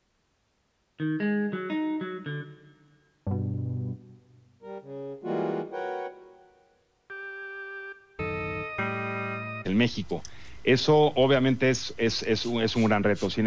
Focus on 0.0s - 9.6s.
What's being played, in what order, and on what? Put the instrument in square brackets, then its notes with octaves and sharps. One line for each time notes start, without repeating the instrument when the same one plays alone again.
[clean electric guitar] D#3
G#3
F#3
D#4
F#3
D3
[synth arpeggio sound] G2 B2
[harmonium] G3 A#4
C#3
E3 G3 G#3 A#3 F4 F#4
F#4 A#4 B4 C#5 F#5 G5
[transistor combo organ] G4
[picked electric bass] D1 F#2 D#3 [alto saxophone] A4 [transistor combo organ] D#5
[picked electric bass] A2 [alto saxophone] G3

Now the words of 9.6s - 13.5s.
en México. Eso obviamente es, es, es, un, es un, gran reto. Sin